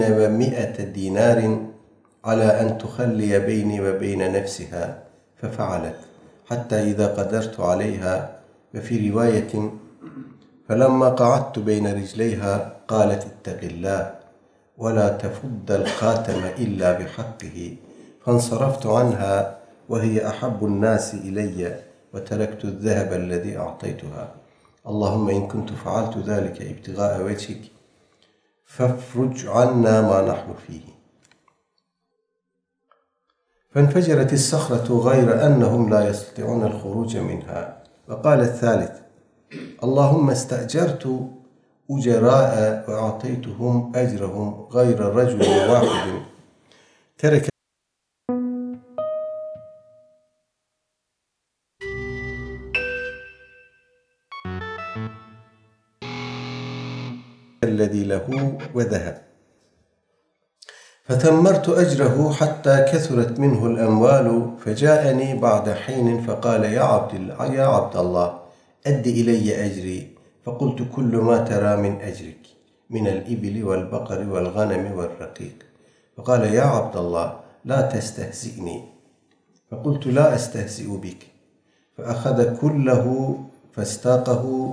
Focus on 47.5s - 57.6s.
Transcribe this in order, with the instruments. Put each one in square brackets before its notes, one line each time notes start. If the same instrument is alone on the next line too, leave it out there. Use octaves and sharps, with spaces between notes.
[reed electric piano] B3
D#5
[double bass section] G1 C2 B2 [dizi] G4 [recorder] B6
[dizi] B4 [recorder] G6 [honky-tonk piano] E7
[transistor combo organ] C#6
F#2
A4
E5
A2
[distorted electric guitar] B2 G#4